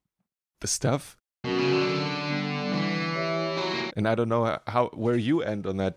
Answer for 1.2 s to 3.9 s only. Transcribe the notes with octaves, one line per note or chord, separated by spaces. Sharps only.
B2 F#3 C#4 F#4 A#4
C#3
D3
G3 B3 D4
E3
E4 G4 C#5 E5
F#3
A#3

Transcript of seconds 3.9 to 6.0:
And i don't know how where you end on that.